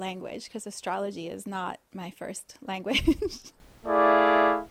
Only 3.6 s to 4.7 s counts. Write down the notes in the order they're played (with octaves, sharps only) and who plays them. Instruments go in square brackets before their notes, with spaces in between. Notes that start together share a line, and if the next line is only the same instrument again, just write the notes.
[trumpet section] A3 E4 G#4 D5 F5